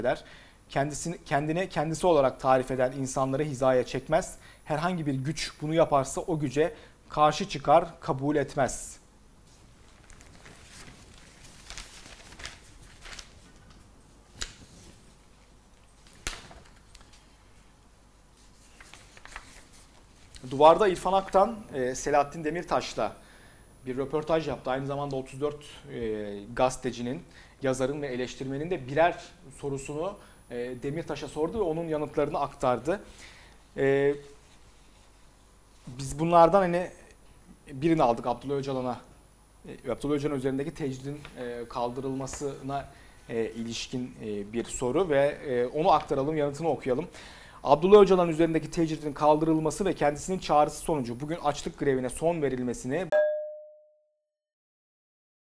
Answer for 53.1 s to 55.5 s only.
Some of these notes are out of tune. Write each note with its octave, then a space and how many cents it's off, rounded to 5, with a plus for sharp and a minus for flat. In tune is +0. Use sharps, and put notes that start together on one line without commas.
D#5 -45